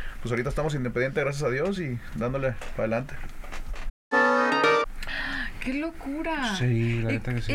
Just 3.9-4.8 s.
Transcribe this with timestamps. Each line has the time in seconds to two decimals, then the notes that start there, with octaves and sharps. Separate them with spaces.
4.12 B3 C#4 A4 A5
4.37 D#4
4.52 A#5
4.64 A#4 D5 A5 D6